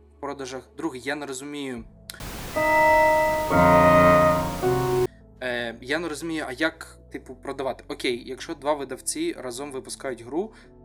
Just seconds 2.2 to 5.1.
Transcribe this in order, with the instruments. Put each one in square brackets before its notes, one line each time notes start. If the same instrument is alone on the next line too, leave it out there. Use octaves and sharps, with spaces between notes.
[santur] D#4 [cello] E5
[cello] F2 D3 [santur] C#5 F5 A#5 [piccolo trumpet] D#5
[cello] C3 [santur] F#4